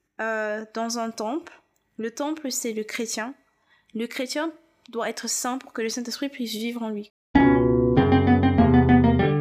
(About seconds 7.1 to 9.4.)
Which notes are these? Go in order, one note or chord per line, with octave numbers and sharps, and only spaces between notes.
C#2 B2 C#4
F#2 C#3 C4
C4
B3
C4
E2 C3 A#3
B3
B3
A#3
G3
D3